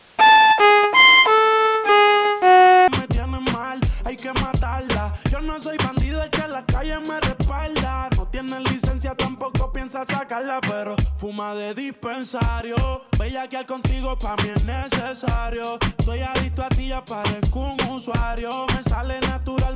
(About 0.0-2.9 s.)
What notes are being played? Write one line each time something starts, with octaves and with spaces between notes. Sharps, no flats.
A5
G#4
C6
A4
G#4
F#4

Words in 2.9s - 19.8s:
me tienen mal, hay que matarla. Yo no soy bandido, es que la calle me respalda. No tiene licencia, tampoco piensa sacarla, pero fuma de dispensario. Bella que al contigo pa' mí es necesario. Estoy adicto a ti, ya parezco un usuario. Me sale natural,